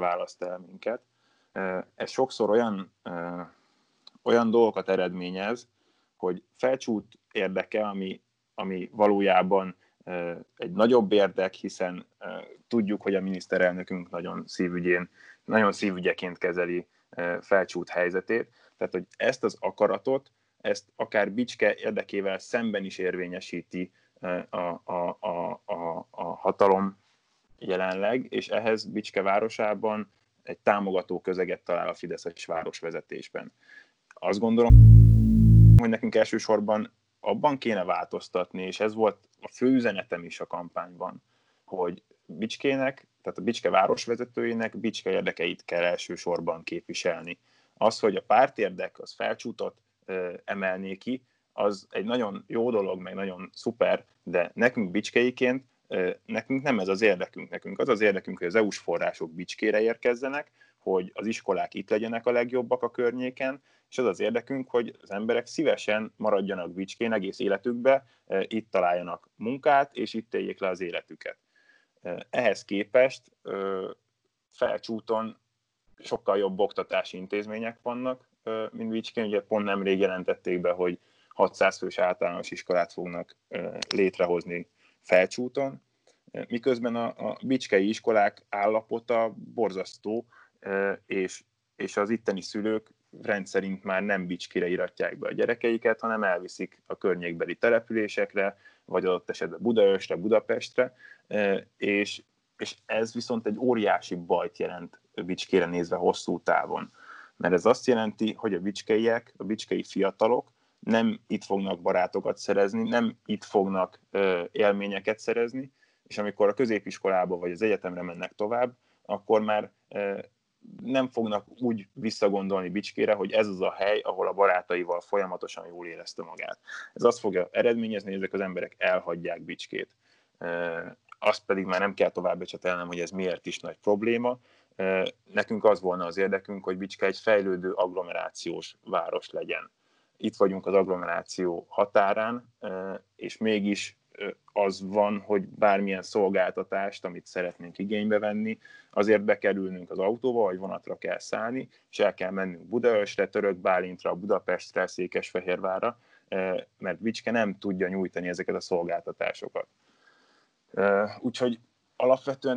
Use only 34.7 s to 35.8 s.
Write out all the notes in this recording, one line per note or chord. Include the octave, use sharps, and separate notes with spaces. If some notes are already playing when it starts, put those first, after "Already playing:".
Already playing: A1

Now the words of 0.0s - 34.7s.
választ el minket. Ez sokszor olyan, olyan dolgokat eredményez, hogy felcsút érdeke, ami, ami valójában egy nagyobb érdek, hiszen tudjuk, hogy a miniszterelnökünk nagyon szívügyén, nagyon szívügyeként kezeli felcsút helyzetét. Tehát, hogy ezt az akaratot, ezt akár Bicske érdekével szemben is érvényesíti a, a, a, a, a hatalom jelenleg, és ehhez Bicske városában egy támogató közeget talál a Fideszes városvezetésben. Azt gondolom,